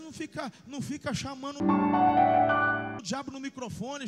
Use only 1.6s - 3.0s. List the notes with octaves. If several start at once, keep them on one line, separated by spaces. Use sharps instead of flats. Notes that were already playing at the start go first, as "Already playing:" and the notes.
Already playing: A2 G3 D4
A5 C#6
F#5 A5
F#5
E5 G5
F#5
E5 G5
D6 F#6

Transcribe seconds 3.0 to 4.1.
o diabo no microfone,